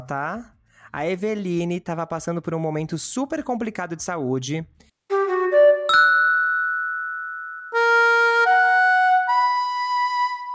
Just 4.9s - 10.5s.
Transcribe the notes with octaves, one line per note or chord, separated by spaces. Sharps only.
G4
F#4
D5
E6 F#6
A#4
F#5
B5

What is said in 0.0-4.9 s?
tá? A Eveline estava passando por um momento super complicado de saúde